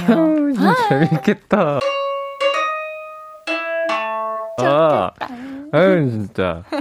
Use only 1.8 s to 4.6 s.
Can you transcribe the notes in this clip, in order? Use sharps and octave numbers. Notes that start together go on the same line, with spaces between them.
C#5
C#5
D#5
E4
A3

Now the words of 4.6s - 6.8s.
좋겠다. 아유, 진짜.